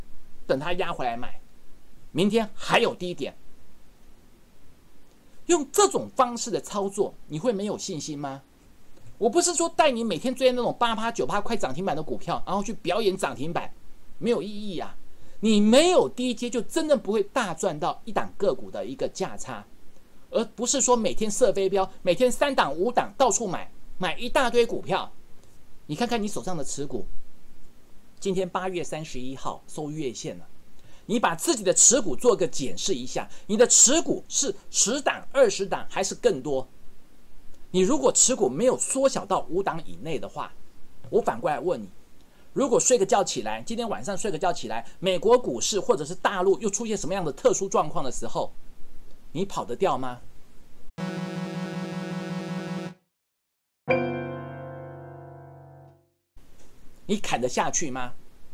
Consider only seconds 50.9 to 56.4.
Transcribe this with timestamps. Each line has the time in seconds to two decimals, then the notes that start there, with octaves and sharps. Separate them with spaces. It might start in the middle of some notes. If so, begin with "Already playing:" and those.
50.98 E3 F#3
53.88 F#1 B3 F4 C5 D7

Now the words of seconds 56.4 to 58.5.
你砍得下去吗？